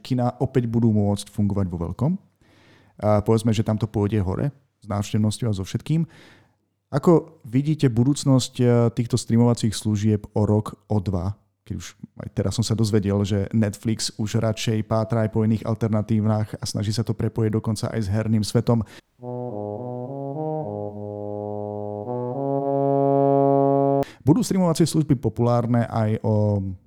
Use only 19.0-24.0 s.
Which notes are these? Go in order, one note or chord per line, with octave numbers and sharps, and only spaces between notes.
B2
G#2
B2
C#3
D#3
G#2
G#2
B2
C#3
C#3